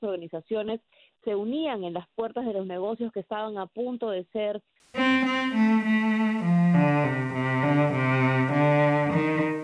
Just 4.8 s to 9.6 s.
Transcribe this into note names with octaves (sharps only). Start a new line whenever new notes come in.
C4
C4
A3
A3
F3
D3
C3
C3
D3
C3
D3
D#3